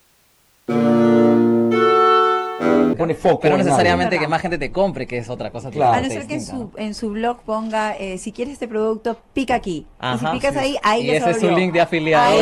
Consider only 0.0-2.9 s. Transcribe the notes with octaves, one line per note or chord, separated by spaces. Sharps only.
A#2 D3
F#4 A4
E2 G2